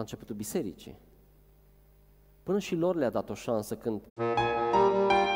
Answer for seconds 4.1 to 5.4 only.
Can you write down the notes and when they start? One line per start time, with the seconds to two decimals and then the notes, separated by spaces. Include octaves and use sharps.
4.19 A#2
4.37 A#2 G#5
4.55 A#2
4.73 G3 A#5
4.92 G3
5.10 F4 G5